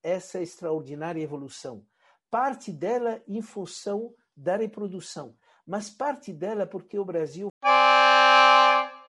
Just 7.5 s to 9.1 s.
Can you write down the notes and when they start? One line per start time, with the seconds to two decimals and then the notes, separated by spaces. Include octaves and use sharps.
7.65 C4 D5 G#5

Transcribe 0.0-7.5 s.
essa extraordinária evolução. Parte dela em função da reprodução, mas parte dela porque o Brasil